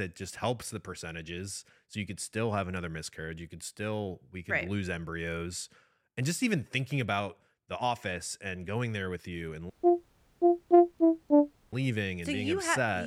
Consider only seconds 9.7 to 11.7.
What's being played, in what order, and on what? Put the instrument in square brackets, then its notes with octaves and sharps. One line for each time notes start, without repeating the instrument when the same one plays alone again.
[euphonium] F4
F4
F4
E4
D4